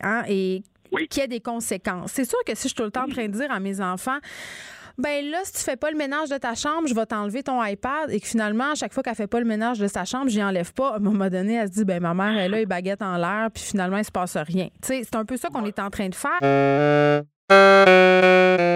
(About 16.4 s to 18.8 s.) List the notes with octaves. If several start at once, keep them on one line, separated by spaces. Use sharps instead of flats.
C#3
D3
G3
F#3
F#3
F3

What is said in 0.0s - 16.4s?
Hein, et qu'il y ait des conséquences. C'est sûr que si je suis tout le temps en train de dire à mes enfants, ben là, si tu fais pas le ménage de ta chambre, je vais t'enlever ton iPad et que finalement, à chaque fois qu'elle fait pas le ménage de sa chambre, j'y enlève pas. À un moment donné, elle se dit, ben ma mère, elle a les baguettes en l'air, puis finalement, il se passe rien. Tu sais, c'est un peu ça qu'on est en train de faire.